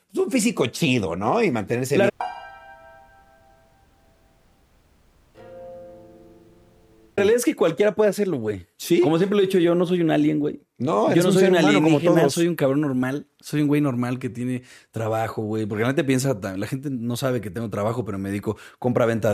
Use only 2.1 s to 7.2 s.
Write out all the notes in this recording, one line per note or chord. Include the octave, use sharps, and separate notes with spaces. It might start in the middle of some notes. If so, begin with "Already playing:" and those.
E5 G5 A#5
A2 F3 A#3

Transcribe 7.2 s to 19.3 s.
realidad es que cualquiera puede hacerlo, güey. Sí. Como siempre lo he dicho yo, no soy un alien, güey. No, yo no un soy un humano como todos. soy un cabrón normal. Soy un güey normal que tiene trabajo, güey. Porque la gente piensa, la gente no sabe que tengo trabajo, pero me dedico compra-venta